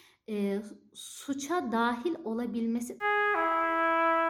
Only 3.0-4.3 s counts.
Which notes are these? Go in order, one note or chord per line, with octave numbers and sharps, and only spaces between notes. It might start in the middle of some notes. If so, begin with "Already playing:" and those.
Already playing: G#4
E4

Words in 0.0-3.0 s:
e, suça dahil olabilmesi